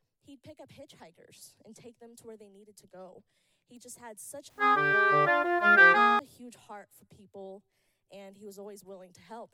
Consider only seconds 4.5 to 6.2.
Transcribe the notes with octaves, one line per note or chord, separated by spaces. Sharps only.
C4 G#4
D3 G4
G#3
D3
D4 F4
F4
G#3 F4
F3 G4
A#3 G#4